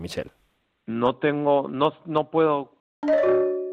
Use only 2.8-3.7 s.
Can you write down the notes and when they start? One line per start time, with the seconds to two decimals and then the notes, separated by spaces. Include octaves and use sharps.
3.03 D4
3.08 D#5
3.13 C#5
3.18 D5
3.23 F#4